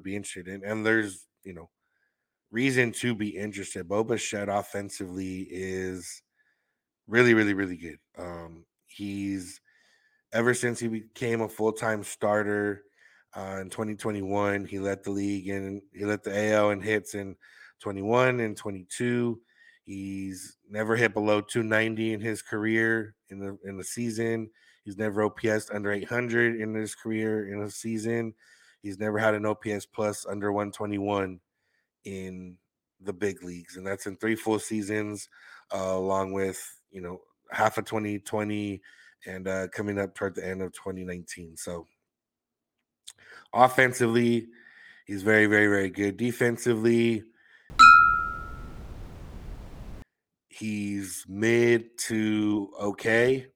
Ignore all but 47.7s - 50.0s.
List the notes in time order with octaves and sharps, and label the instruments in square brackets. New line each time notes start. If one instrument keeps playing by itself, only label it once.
[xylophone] E6 F6 D#7